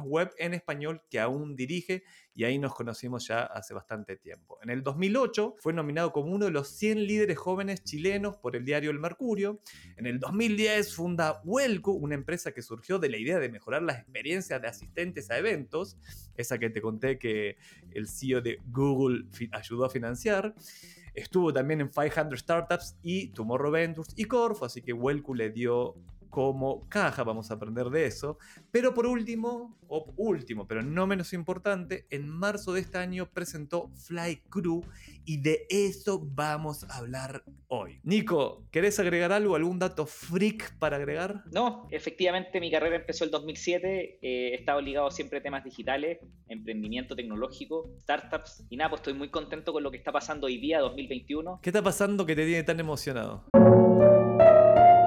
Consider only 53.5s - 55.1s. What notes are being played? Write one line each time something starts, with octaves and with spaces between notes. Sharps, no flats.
A#2 F#3 A3 C#5
D5
E5
D#5
F5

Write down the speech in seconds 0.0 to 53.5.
web en español que aún dirige y ahí nos conocimos ya hace bastante tiempo. En el 2008 fue nominado como uno de los 100 líderes jóvenes chilenos por el diario El Mercurio. En el 2010 funda Huelco, una empresa que surgió de la idea de mejorar las experiencias de asistentes a eventos, esa que te conté que el CEO de Google ayudó a financiar. Estuvo también en 500 Startups y Tomorrow Ventures y Corfo, así que Huelco le dio よ。Como caja, vamos a aprender de eso. Pero por último, o último, pero no menos importante, en marzo de este año presentó Fly Crew y de eso vamos a hablar hoy. Nico, ¿querés agregar algo, algún dato freak para agregar? No, efectivamente mi carrera empezó el 2007, he estado ligado siempre a temas digitales, emprendimiento tecnológico, startups y nada, pues estoy muy contento con lo que está pasando hoy día, 2021. ¿Qué está pasando que te tiene tan emocionado?